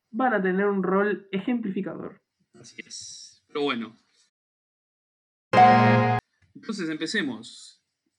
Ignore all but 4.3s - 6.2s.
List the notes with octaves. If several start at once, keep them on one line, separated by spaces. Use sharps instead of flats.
A#2 G#3 C5 F#5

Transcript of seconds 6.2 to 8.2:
entonces empecemos.